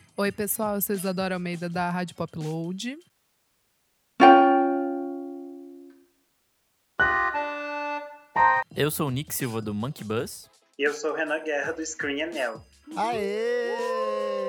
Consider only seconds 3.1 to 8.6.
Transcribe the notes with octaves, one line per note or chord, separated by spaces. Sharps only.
C#4 F4 G5
F4 G4 D#5 F#6
D4 A5
C5 D#5 G5 A5 A#5 C6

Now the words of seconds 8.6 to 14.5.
Eu sou o Nick Silva do Monkey Bus. E eu sou o Renan Guerra do Screen Nell. Aê!